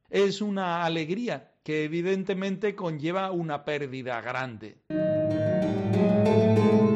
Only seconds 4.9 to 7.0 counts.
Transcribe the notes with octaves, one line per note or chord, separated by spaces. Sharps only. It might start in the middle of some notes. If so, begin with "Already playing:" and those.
Already playing: D#3 F#3 D#4
A2
A2
A2 D#3 D#4
F#3
A2 G3 G4
A2
F#3 G#3 G#4
A2
A2 A3 A4
A2
G#3 A3 A4
C3